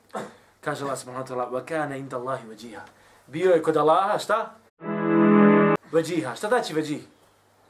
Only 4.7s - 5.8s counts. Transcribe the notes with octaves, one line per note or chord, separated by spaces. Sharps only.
E3 G#3 D4 E4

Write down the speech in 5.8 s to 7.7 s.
Veđiha. Šta daći veđih?